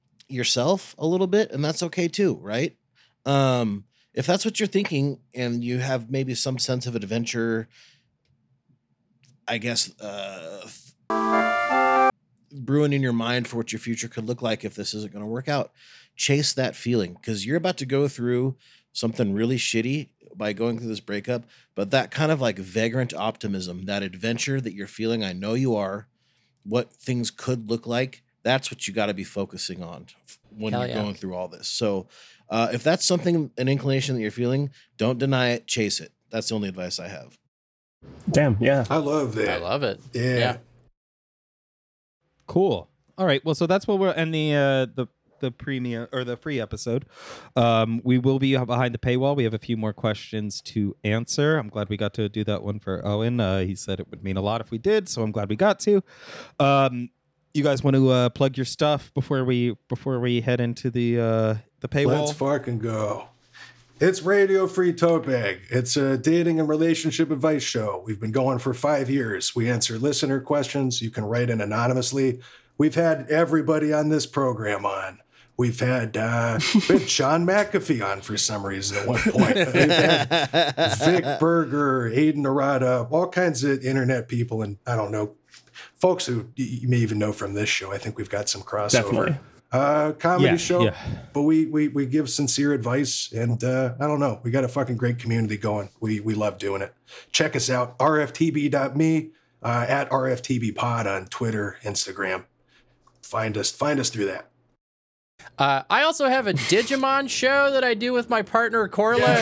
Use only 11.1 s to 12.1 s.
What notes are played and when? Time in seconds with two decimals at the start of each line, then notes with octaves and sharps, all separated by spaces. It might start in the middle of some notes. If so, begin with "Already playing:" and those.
Already playing: A3 E4 G4
11.32 D5 F5
11.70 C4 G4 F5 A5
11.95 G5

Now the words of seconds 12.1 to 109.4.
brewing in your mind for what your future could look like if this isn't going to work out chase that feeling because you're about to go through something really shitty by going through this breakup but that kind of like vagrant optimism that adventure that you're feeling i know you are what things could look like that's what you got to be focusing on when Hell you're yeah. going through all this so uh, if that's something an inclination that you're feeling don't deny it chase it that's the only advice i have Damn, yeah. i love that I love it. yeah. Yeah. Cool. All right. Well, so that's what we're end the uh, the the premium or the free episode. Um, we will be behind the paywall. We have a few more questions to answer. I'm glad we got to do that one for Owen. Uh, he said it would mean a lot if we did, so I'm glad we got to. Um, you guys want to uh, plug your stuff before we before we head into the uh, the paywall? Let's fucking go. It's Radio Free Tote Bag. It's a dating and relationship advice show. We've been going for five years. We answer listener questions. You can write in anonymously. We've had everybody on this program on. We've had uh, John McAfee on for some reason at one point. Vic Berger, Aiden Arada, all kinds of internet people, and I don't know, folks who you may even know from this show. I think we've got some crossover. Definitely. Uh, comedy Yeah, show, yeah. but we, we we give sincere advice, and uh, I don't know, we got a fucking great community going. We we love doing it. Check us out, rftb.me, uh, at rftbpod on Twitter, Instagram. Find us find us through that. Uh, I also have a Digimon show that I do with my partner Corla.